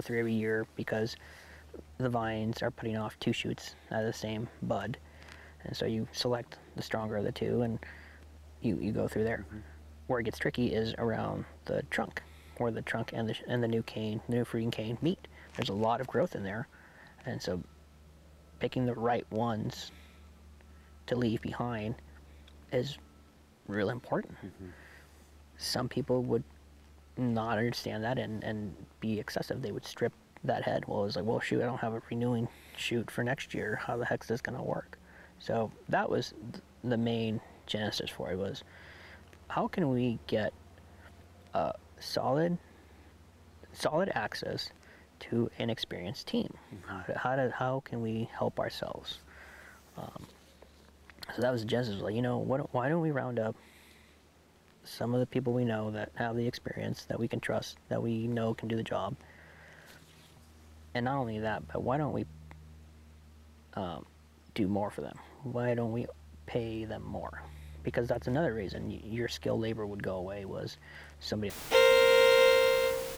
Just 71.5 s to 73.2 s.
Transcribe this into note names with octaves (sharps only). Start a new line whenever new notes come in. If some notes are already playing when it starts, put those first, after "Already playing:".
A#4 C5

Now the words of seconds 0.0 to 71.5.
through every year because the vines are putting off two shoots out of the same bud, and so you select the stronger of the two and you you go through there. Where it gets tricky is around the trunk, where the trunk and the and the new cane, the new fruiting cane meet. There's a lot of growth in there, and so picking the right ones to leave behind is real important. Mm-hmm. Some people would not understand that and, and be excessive. They would strip that head. Well, it's like, well, shoot, I don't have a renewing shoot for next year. How the heck is this going to work? So that was the main genesis for it was how can we get a solid, solid access to an experienced team? How, do, how, do, how can we help ourselves? So that was genesis. Like, you know, what, why don't we round up some of the people we know that have the experience, that we can trust, that we know can do the job? And not only that, but why don't we um, do more for them? Why don't we pay them more? Because that's another reason your skilled labor would go away was somebody